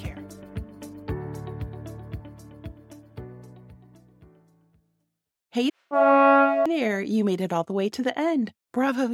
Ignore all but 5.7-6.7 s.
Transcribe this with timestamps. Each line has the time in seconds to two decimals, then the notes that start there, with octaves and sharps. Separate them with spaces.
5.93 C#4 E5
6.48 E5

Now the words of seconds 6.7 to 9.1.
there, you made it all the way to the end. Bravo